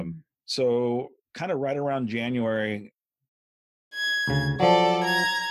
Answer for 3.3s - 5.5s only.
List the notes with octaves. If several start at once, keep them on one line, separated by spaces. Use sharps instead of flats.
G#6
D2 C#3
F3 F#3 A4 D5
A#5 G#6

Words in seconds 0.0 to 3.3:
um, so, kind of right around January,